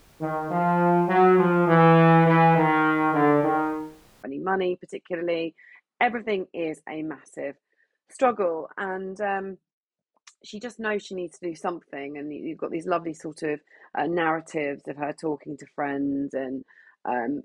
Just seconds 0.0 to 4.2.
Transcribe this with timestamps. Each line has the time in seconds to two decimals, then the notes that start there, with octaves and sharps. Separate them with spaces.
0.20 D#3
0.50 F3
1.09 F#3
1.38 F3
1.67 E3
2.26 E3
2.56 D#3
3.14 D3
3.44 D#3